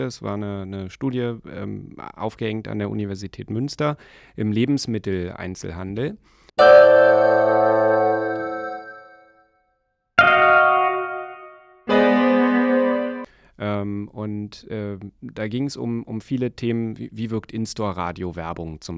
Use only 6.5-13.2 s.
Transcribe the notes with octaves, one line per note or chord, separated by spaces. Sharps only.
A2 C5 D5 F#5 E6 G6
F#4 D#5 F5
G#3 B3 G#4 B4 C5 D5 D#5 B5